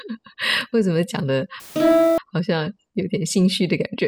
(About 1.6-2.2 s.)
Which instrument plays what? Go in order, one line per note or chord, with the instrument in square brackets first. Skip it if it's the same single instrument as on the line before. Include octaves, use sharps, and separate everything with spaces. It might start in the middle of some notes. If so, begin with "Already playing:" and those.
[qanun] D#4 E4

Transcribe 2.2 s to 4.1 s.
好像有点心虚的感觉？